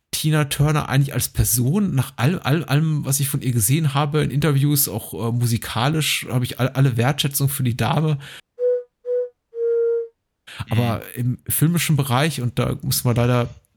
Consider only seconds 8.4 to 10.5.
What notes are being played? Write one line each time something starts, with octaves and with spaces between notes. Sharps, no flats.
B4
B4
A#4